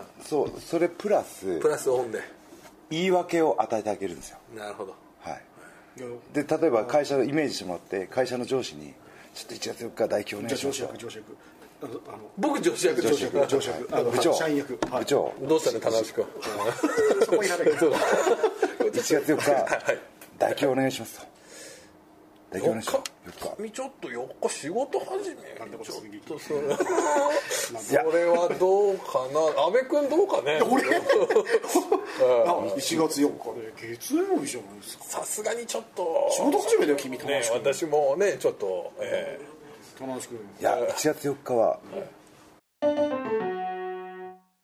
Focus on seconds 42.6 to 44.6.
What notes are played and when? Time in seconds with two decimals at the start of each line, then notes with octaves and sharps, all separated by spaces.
42.82 D4
42.97 D4
43.11 C4
43.25 A3
43.40 F#3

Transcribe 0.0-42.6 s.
そうそれプラスプラスオンで。言い訳を与えてあげるんですよ。なるほど。はい。で例えば会社のイメージしてもらって会社の上司に ちょっと1月4日代表お願いします。役上司役。あのあの僕女子役。上司役上司役。あの部長。社員役。はい。部長。どうしたね棚橋君？そこいらないそう。だ1月4日 代表お願いしますと 代表お願いします4日君ちょっと4日仕事始めちょっ とそれそ れはどうかな。安倍君どうかね。俺 あ1月4日。で月曜日じゃないですか。さすがにちょっと。仕事始めだよ君ね棚橋君。私もねちょっとえ棚橋君。いや1月4日は